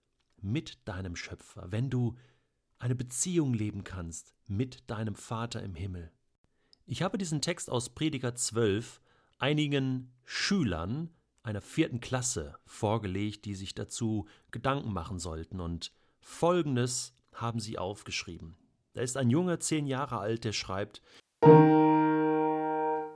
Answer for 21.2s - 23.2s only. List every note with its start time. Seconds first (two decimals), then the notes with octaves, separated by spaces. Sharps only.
21.42 D#3 A#4